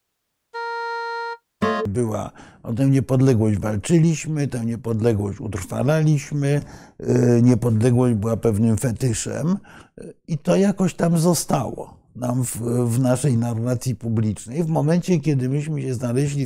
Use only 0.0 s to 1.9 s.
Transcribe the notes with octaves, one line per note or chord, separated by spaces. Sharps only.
A#4
A3 F4 C#5 D#5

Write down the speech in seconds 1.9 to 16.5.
była, o tę niepodległość walczyliśmy, tę niepodległość utrwalaliśmy, y, niepodległość była pewnym fetyszem i to jakoś tam zostało nam w, w, naszej narracji publicznej. W momencie, kiedy myśmy się znaleźli